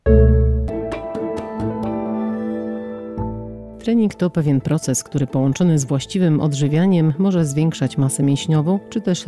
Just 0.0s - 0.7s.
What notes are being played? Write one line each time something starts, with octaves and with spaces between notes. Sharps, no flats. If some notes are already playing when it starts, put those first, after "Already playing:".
C#2 B2 A3 A4 C#5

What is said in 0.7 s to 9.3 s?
Trening to pewien proces, który połączony z właściwym odżywianiem może zwiększać masę mięśniową, czy też